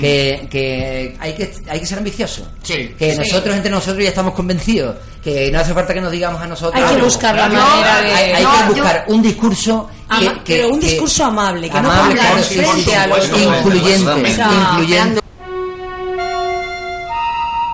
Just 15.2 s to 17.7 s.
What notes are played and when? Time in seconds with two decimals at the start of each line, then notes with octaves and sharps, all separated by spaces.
15.40 F#4
16.17 F5
17.09 A#5 B5 D#6 E6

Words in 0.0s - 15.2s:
que, que hay que hay que ser ambicioso. Sí. Que Sí. nosotros entre nosotros ya estamos convencidos, que no hace falta que nos digamos a nosotros. Hay que buscar la Claro. manera de... Hay, que buscar un discurso Ama- que- pero un que- discurso amable, que no amable, ponga claro, sí, a los incluyente, O sea, Esperando incluyente.